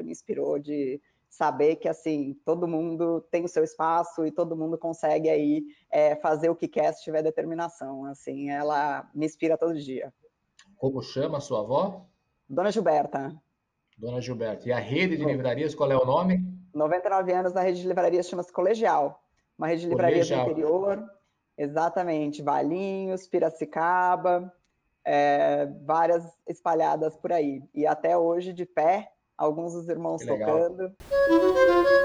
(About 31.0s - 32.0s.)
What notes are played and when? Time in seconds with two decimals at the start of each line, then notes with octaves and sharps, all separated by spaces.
31.11 C#5
31.28 E4
31.41 F#4
31.54 C5
31.67 F4
31.83 C#5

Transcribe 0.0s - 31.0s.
me inspirou de saber que, assim, todo mundo tem o seu espaço e todo mundo consegue aí é, fazer o que quer se tiver determinação, assim, ela me inspira todo dia. Como chama a sua avó? Dona Gilberta. Dona Gilberta. E a rede de livrarias, qual é o nome? 99 anos da rede de livrarias chama-se Colegial. Uma rede de livrarias do interior. Exatamente. Valinhos, Piracicaba, é, várias espalhadas por aí. E até hoje, de pé, alguns dos irmãos tocando.